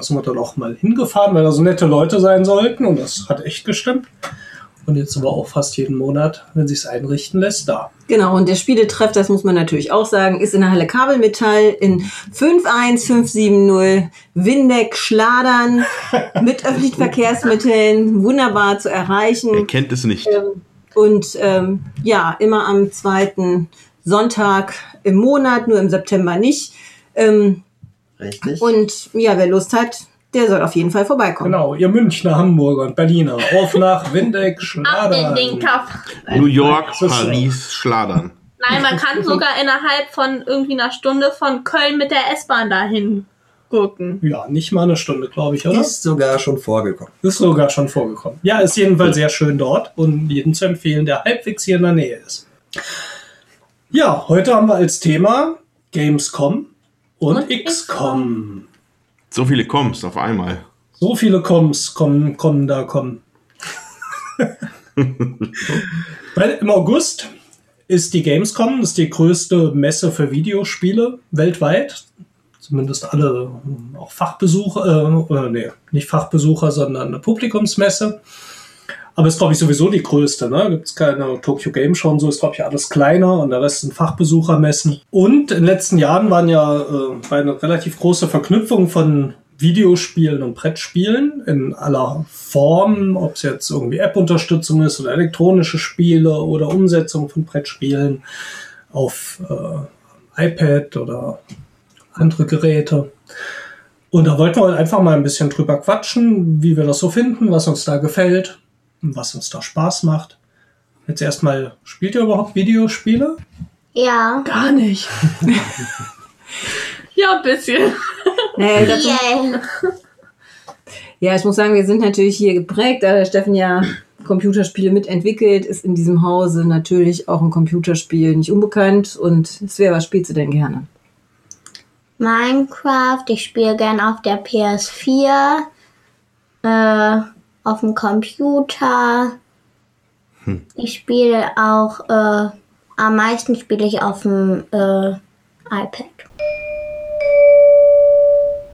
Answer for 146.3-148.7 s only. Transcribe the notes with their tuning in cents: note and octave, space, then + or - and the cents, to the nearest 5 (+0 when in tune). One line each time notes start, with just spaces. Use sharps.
D5 +40
D5 -30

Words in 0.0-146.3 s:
sind wir dann auch mal hingefahren, weil da so nette Leute sein sollten und das hat echt gestimmt. Und jetzt sind wir auch fast jeden Monat, wenn sich's einrichten lässt, da. Genau, und der Spieletreff, das muss man natürlich auch sagen, ist in der Halle Kabelmetall in 51570 Windeck Schladern mit öffentlichen Verkehrsmitteln wunderbar zu erreichen. Er kennt es nicht. Ähm, Und ähm, ja, immer am zweiten Sonntag im Monat, nur im September nicht. Ähm, Richtig? und ja, wer Lust hat, der soll auf jeden Fall vorbeikommen. Genau, ihr Münchner, Hamburger und Berliner. Auf nach Windeck, Ab in Schladern. den Kaff. New York. Paris, Schladern. Nein, man kann sogar innerhalb von irgendwie einer Stunde von Köln mit der S-Bahn dahin gucken. Ja, nicht mal eine Stunde, glaube ich, oder? Ist sogar schon vorgekommen. Ist sogar schon vorgekommen. Ja, ist jedenfalls sehr schön dort und jedem zu empfehlen, der halbwegs hier in der Nähe ist. Ja, heute haben wir als Thema Gamescom und, Und XCOM. So viele kommst auf einmal. So viele Coms kommen, kommen da, kommen. Weil im August ist die Gamescom, das ist die größte Messe für Videospiele weltweit. Zumindest alle, äh, auch Fachbesucher, äh, äh, nee, nicht Fachbesucher, sondern eine Publikumsmesse. Aber ist, glaube ich, sowieso die größte. Ne? Gibt es keine Tokyo Game Show und so, ist, glaube ich, alles kleiner und der Rest sind Fachbesuchermessen. Und in den letzten Jahren waren ja äh, eine relativ große Verknüpfung von Videospielen und Brettspielen in aller Form, ob es jetzt irgendwie App-Unterstützung ist oder elektronische Spiele oder Umsetzung von Brettspielen auf äh, iPad oder andere Geräte. Und da wollten wir halt einfach mal ein bisschen drüber quatschen, wie wir das so finden, was uns da gefällt was uns da Spaß macht. Jetzt erstmal, spielt ihr überhaupt Videospiele? Ja. Gar nicht. Ja, ein bisschen. Nee, dazu, Yay. ja, ich muss sagen, wir sind natürlich hier geprägt, da der Steffen ja Computerspiele mitentwickelt, ist in diesem Hause natürlich auch ein Computerspiel nicht unbekannt. Und Svea, was spielst du denn gerne? Minecraft, ich spiele gern auf der PS4, äh, auf dem Computer. Ich spiele auch, äh, am meisten spiele ich auf dem äh, iPad.